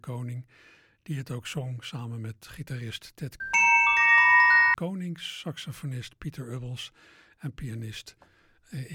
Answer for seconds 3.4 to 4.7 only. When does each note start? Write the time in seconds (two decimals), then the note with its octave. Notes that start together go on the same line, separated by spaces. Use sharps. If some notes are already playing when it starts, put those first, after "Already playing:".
Already playing: G6
3.53 A#5 C#7 E7
3.87 D6
3.97 A#6 C#7
4.18 B5 A#6
4.40 A#6
4.50 F#6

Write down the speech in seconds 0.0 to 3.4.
Koning, die het ook zong samen met gitarist Ted